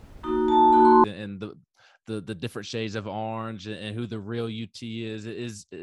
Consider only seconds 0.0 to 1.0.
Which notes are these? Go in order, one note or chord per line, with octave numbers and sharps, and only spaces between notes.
A#3 D#4 F#4
A5
A#3 D#4 F#4 B5
C6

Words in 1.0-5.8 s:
and the the, the different shades of orange and, who the real UT is. Is